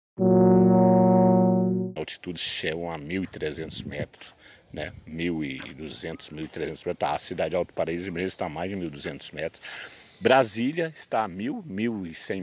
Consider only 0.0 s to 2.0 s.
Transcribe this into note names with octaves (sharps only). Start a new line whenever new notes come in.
A#2 F#3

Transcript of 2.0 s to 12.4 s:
altitudes que chegam a 1.300 metros. Né, 1.200, 1.300 metros, a cidade de Alto Paraíso mesmo está a mais de 1.200 metros. Brasília está a 1.000, 1.100